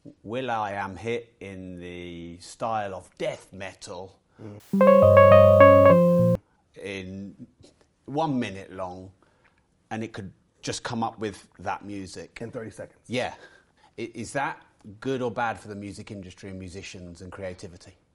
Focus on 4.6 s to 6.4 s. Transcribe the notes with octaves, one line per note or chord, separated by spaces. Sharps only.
G3
C5
C#5
G2 D#5
C#5
G2 D#5
C#4 C#5
C#5
F3 C5
A#2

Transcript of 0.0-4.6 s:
will.i.am hit in the style of death metal